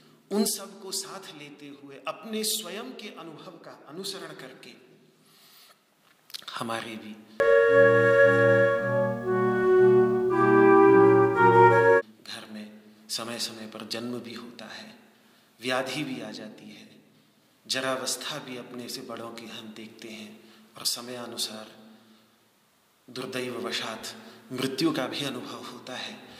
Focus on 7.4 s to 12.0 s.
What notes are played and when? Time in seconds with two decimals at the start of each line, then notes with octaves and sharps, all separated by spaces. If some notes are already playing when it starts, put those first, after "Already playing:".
Already playing: A#4 C#5
7.65 A#2 G3 C#4
8.19 A#2 G3 C#4
8.71 B2 G3 A#3
9.23 B2 G3 A#3 F#4
9.77 B2 G3 A#3
10.30 B2 G3 A#3 E4 G4
10.83 A#2 F#3 C#4
11.35 A#2 F#3 C#4 F#4 A#4
11.53 F#4 A#4
11.71 A#4 C#5